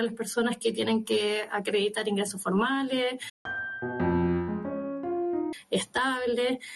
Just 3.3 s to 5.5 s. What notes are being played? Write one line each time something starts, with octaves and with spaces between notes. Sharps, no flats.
G6
B2
F2
G#3
C#4
F4
D#4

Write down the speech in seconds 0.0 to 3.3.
las personas que tienen que acreditar ingresos formales,